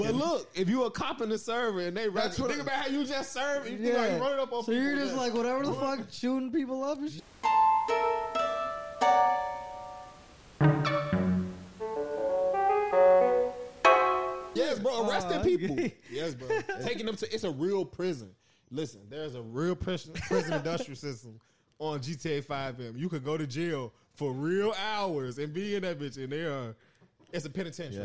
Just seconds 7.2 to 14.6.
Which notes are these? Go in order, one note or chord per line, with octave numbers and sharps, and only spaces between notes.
A5 A#5 C6
A4 A#4 E5
D5 E5
C#5 D5 F#5 A#5
D3 D#3 D#4
D5 C#6 D6 E6
F#2
A3
D3
A2
F#3
G4
G#4
F#3
B3
F#4 G#4 C5 E5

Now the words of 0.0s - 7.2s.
but look, if you a cop in the server and they That's run, what- think about how you just serve. You think like you running up on so people. you're just like whatever the fuck, shooting people up and shit.